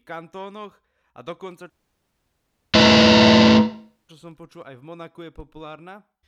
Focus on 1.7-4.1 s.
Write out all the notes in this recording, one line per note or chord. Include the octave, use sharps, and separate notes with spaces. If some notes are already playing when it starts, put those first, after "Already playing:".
A3 E4 B4 D#5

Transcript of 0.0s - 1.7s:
kantónoch a dokonca,